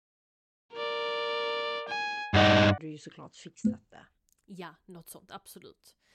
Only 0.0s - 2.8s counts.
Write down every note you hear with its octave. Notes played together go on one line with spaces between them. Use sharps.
A#4 D5
G#5
G2 D#4 D5 F#5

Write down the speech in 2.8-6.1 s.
du ju såklart fixat det. Ja, något sånt, absolut.